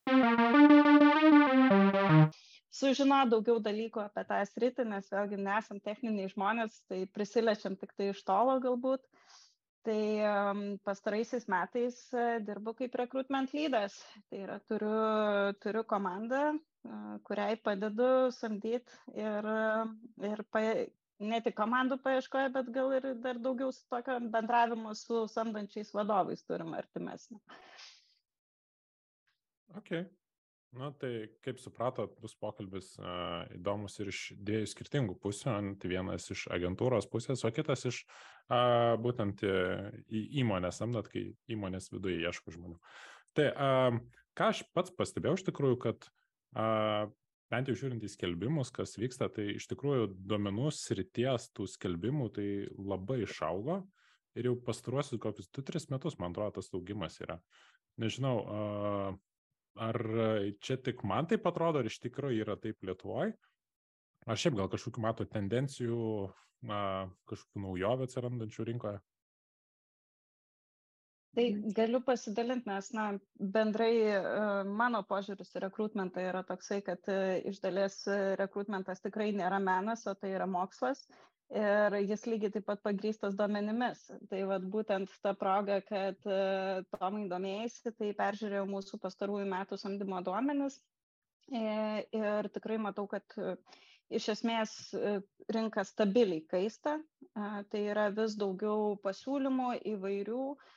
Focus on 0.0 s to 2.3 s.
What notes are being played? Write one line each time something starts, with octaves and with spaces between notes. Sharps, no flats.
C4
A#3
A#3
D4
D4
D4
D4
D#4
D4
C4
G3
G3
D#3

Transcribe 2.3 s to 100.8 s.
sužinoti daugiau dalykų apie tą sritį, nes vėlgi nesam techniniai žmonės, tai prisilečiam tik tai iš tolo galbūt. Uh, Tai pastaraisiais metais e, dirbu kaip recruitment lydas. Tai yra turiu, turiu komandą, e, kuriai padedu samdyti ir, ir pa, ne tik komandų paieškoje, bet gal ir dar daugiau su tokio bendravimo su samdančiais vadovais turim artimesnį. Okay. Na, tai kaip supratot, bus pokalbis uh, įdomus ir iš dviejų skirtingų pusių. Tai vienas iš agentūros pusės, o kitas iš uh, būtent į įmonę samdot, kai įmonės viduje ieško žmonių. Tai uh, ką aš pats pastebėjau iš tikrųjų, kad uh, bent jau žiūrint į skelbimus, kas vyksta, tai iš tikrųjų duomenų srities tų skelbimų tai labai išaugo. Ir jau pastaruosius kokius 2-3 metus, man atrodo, tas augimas yra. Nežinau, uh, Ar e, čia tik man taip atrodo, ar iš tikrųjų yra taip Lietuvoje? Ar šiaip gal kažkokių mato tendencijų, kažkokių naujovių atsirandančių rinkoje? Tai galiu pasidalinti, nes na, bendrai e, mano požiūris į rekrutmentą yra toksai, kad e, iš dalies rekrutmentas tikrai nėra menas, o tai yra mokslas ir jis lygiai taip pat pagrystas duomenimis. Tai vat, būtent ta proga, kad e, Tomai domėjasi, tai peržiūrėjau mūsų pastarųjų metų samdymo duomenis e, ir tikrai matau, kad e, iš esmės rinka stabiliai kaista, tai yra vis daugiau pasiūlymų įvairių